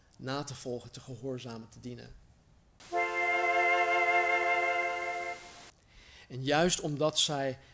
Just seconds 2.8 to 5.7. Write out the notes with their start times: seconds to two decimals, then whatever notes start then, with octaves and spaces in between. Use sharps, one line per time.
2.94 F4 A4 C5 F5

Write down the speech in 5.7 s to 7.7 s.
En juist omdat zij